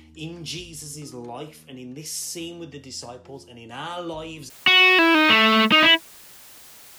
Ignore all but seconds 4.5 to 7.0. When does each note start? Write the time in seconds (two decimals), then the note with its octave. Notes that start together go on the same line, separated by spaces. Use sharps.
4.67 F#4
4.99 E4
5.14 D#4
5.30 A3
5.72 D#4
5.82 E4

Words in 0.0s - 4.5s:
in Jesus' life and in this scene with the disciples and in our lives